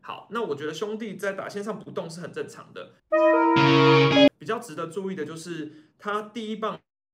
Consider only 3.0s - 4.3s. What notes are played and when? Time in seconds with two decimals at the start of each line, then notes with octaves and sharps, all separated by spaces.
3.12 E4 D#5
3.33 A#4
3.57 C#3
4.12 C#4 G#4 D5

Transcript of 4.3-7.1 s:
比较值得注意的就是他第一棒